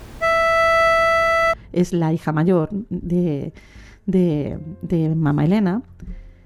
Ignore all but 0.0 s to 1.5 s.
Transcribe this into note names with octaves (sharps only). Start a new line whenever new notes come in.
E5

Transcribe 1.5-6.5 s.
es la hija mayor de, de, de mamá Elena.